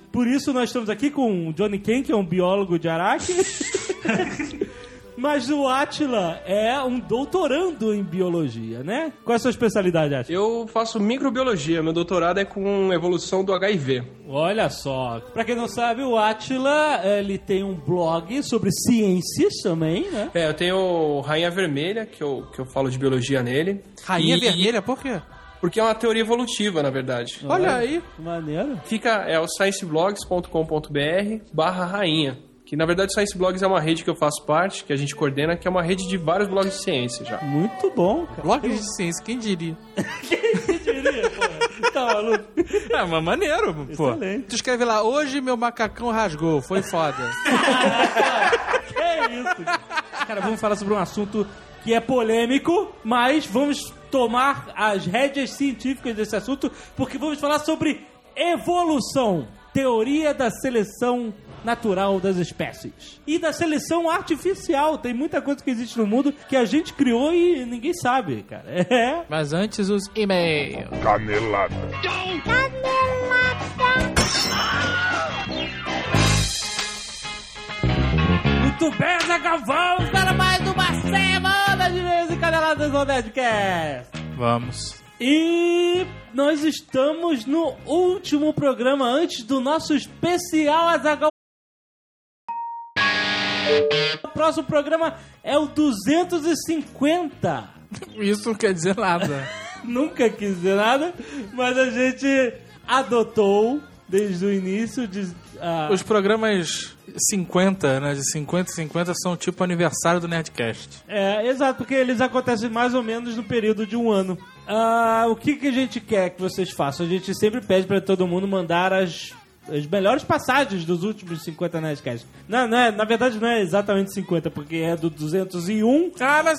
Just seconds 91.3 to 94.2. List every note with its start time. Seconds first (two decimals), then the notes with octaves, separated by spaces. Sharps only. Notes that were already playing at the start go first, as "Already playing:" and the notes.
92.49 A#5
92.97 G2 G#3 C#6 G#6
93.66 A4 D5
93.92 D#3